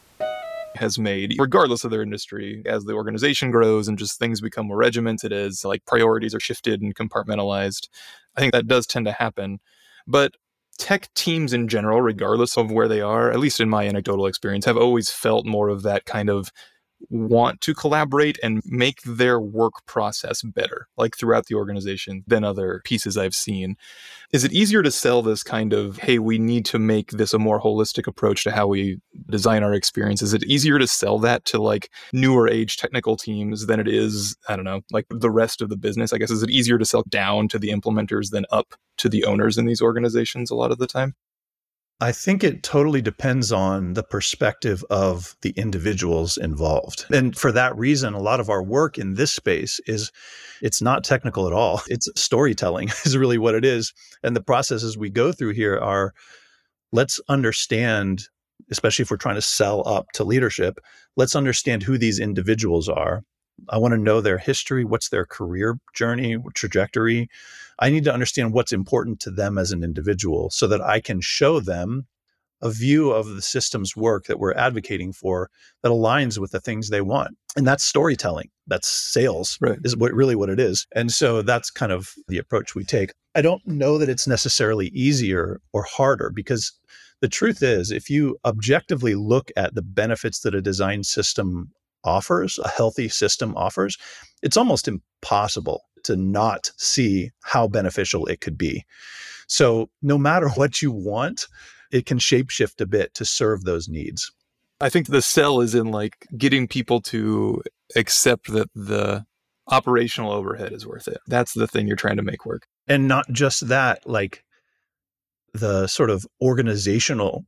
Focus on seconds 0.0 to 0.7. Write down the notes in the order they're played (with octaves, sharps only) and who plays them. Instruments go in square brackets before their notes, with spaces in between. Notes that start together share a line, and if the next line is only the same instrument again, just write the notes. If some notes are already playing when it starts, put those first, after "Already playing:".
[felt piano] D#5 [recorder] F#5
[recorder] E5